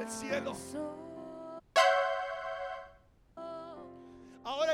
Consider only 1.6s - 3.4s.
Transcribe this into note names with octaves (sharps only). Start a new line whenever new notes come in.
C#5 E5 F#5 C6 G6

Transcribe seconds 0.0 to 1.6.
al cielo.